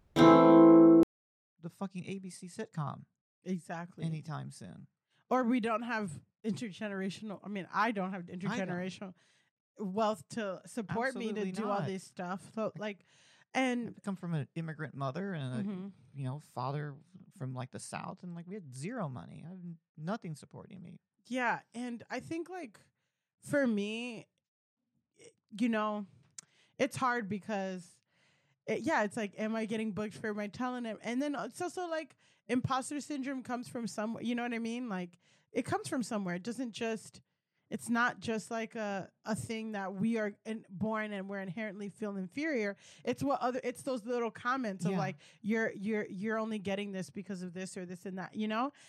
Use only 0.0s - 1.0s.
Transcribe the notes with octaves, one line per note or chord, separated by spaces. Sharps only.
E3 A3 C4